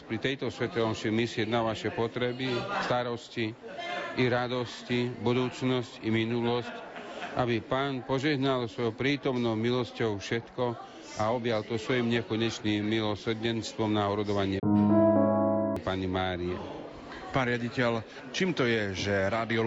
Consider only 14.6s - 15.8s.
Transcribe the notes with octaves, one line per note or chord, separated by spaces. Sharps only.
G#2
E4
C#4